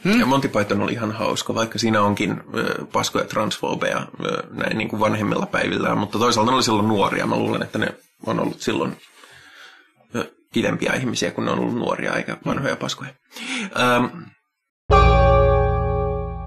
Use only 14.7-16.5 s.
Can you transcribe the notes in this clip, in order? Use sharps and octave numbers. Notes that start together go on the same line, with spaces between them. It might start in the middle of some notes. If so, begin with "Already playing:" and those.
A#1 E2 G#4 C#5 G5 D6